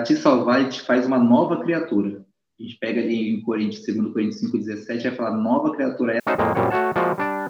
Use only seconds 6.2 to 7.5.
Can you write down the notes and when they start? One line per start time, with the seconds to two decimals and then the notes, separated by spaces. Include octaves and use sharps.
6.27 A3 C#4 D#4 F#4 A4 C5
6.38 F2 A2 G#3 A#3 C4
6.55 F#2 A#2 G3 C4 C#5 F#5
6.70 A3 F#4 C#5 F#5 A5
6.96 F3 G#3 A#3 F4 F#4 D5
7.18 G3 D4 D5